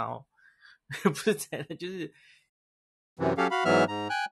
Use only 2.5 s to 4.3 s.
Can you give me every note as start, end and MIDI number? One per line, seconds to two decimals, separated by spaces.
3.19 3.33 42
3.19 3.33 48
3.19 3.33 52
3.38 3.47 54
3.38 3.47 61
3.38 3.47 67
3.38 3.47 69
3.38 3.47 77
3.51 3.64 66
3.51 3.64 77
3.51 3.64 83
3.65 3.84 44
3.65 3.84 52
3.65 3.84 54
3.65 3.84 59
3.65 3.84 76
3.65 3.84 89
3.88 4.08 44
3.88 4.08 82
4.10 4.25 79
4.10 4.25 80
4.10 4.25 90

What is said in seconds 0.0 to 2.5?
哦，不是宅男，就是